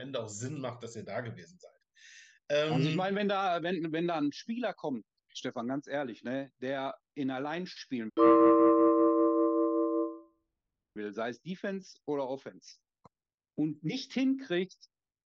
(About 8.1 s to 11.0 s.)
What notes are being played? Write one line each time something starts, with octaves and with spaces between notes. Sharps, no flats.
E4 A#4 D5 C6 D6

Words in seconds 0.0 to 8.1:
Ende auch Sinn macht, dass ihr da gewesen seid. Ähm, also ich meine, wenn da, wenn, wenn da ein Spieler kommt, Stefan, ganz ehrlich, ne, der in allein spielen